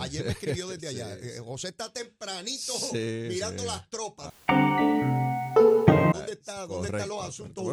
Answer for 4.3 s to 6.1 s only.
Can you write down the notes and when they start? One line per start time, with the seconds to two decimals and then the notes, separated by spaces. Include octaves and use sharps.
4.49 D3 G3 C4 F#5 A#5 D6
4.78 A3 D4 B6
5.02 C3
5.56 A#3 G#4 A4 B4
5.88 D#3 F3 C#4 D#4 C5 C#5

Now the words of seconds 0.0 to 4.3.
Ayer me escribió desde allá. Sí, Eh, José está tempranito Sí, mirando las tropas.